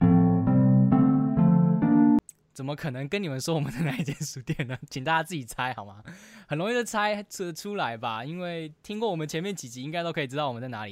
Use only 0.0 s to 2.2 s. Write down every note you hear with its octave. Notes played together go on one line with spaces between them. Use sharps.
A2 F3 C4
C3 G3 C4
D3 A3 C4
D3 F3 A3
D#3 A#3 D4